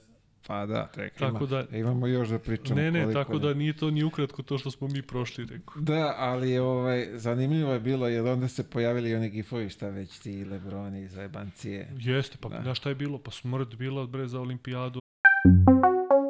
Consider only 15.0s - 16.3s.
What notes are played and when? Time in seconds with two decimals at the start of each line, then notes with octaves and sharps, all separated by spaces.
15.25 G5
15.45 F#2
15.68 C4
15.83 F#4
16.11 C#4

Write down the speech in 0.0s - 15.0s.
Pa da, tek Tako ima, da- imamo još da pričamo. Ne, ne, koliko tako da nije to ni ukratko to što smo mi prošli, rekao. Da, ali ovaj, zanimljivo je bilo, jer onda se pojavili oni gifovi šta već ti Lebroni, zajebancije. Jeste, pa Da. da. šta je bilo? Pa smrt bila bre za olimpijadu,